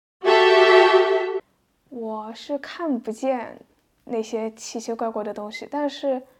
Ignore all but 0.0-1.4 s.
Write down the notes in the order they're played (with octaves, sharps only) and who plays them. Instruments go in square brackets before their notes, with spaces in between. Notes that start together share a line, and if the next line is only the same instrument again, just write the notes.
[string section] F#4 G4 A4 E5